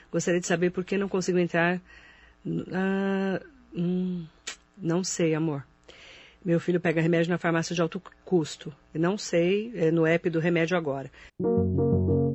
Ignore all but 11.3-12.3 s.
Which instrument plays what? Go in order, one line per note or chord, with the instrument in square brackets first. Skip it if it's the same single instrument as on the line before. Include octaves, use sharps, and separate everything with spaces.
[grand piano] F#3 A#3
F#2
C#3 A#3
F#2
C#3 A#3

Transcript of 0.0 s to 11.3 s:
Gostaria de saber por que não consigo entrar. Ah, hum, não sei, amor. Meu filho pega remédio na farmácia de alto custo. Não sei, é no app do remédio agora.